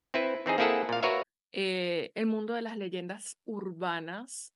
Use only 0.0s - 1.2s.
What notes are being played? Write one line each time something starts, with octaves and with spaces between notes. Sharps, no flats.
C4 E4 B4
E3 C4 D#4 G#4
A#3 C4 E4 G#4 A4 F#5
A#2 F5
F#4 A#4 B4 C#5 E5 F5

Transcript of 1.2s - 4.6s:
eh, el mundo de las leyendas urbanas.